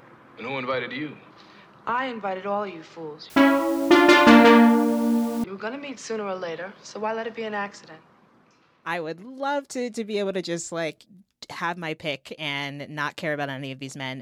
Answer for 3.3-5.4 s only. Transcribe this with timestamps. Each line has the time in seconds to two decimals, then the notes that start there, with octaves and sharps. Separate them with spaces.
3.36 C#4 E4
3.90 D4 F4
4.08 D4 F4
4.26 A#3 D4
4.44 A#3 D4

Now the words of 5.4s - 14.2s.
You were gonna meet sooner or later, so why let it be an accident? I would love to to be able to just like have my pick and not care about any of these men.